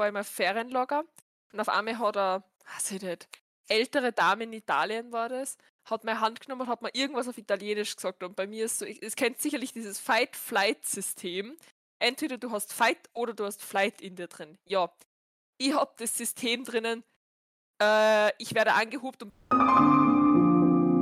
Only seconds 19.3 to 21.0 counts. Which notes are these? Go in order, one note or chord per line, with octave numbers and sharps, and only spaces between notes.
C4 D#6
D6
C6
D3 D6
D3
F3
C4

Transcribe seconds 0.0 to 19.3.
war ich mal Ferienlager und auf einmal hat er, weiß ich nicht, ältere Dame in Italien war das, hat meine Hand genommen und hat mir irgendwas auf Italienisch gesagt. Und bei mir ist so, ich- es kennt sicherlich dieses Fight-Flight-System. Entweder du hast Fight oder du hast Flight in dir drin. Ja, ich hab das System drinnen, äh, ich werde angehupt und